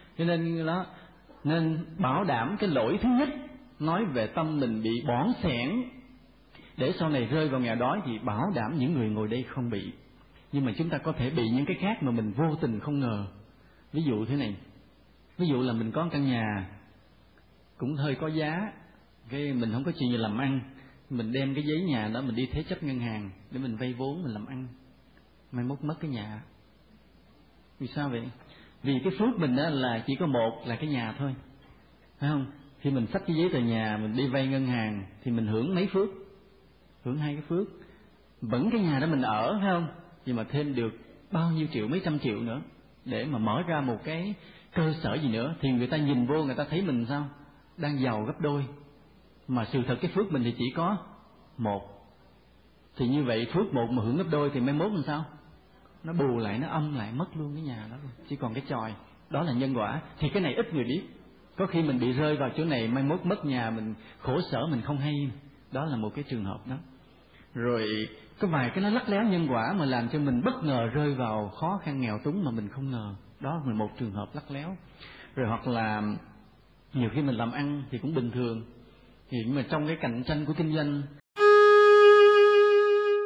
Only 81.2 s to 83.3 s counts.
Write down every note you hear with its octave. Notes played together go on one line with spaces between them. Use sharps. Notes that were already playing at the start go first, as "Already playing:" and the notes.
G#4